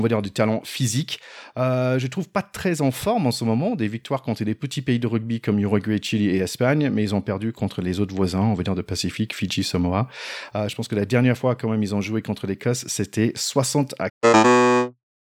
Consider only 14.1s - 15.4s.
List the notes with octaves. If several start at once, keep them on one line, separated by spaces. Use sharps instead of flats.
A#2
A2
B2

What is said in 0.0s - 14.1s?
va dire, du talent physique. je trouve pas très en forme en ce moment, des victoires contre des petits pays de rugby comme Uruguay, Chili et Espagne, mais ils ont perdu contre les autres voisins, on va dire de Pacifique, Fidji, Samoa. Euh, je pense que la dernière fois quand même ils ont joué contre l'Écosse, c'était 60 à